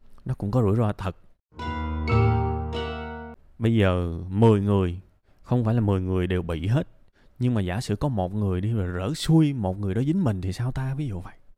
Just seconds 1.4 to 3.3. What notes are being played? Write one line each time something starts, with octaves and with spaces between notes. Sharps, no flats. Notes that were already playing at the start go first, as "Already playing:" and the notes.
D#2 B4 F5
A2 A#3 G4 E6 C#7
A#3 E5 F#5